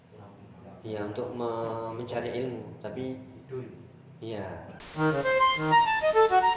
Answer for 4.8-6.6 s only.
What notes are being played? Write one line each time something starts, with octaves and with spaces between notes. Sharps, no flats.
D#3
C#3
C5
C6
D#3
A#5
A5
D#5
A4
F#4
A#5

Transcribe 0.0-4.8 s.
ya untuk me mencari ilmu tapi ya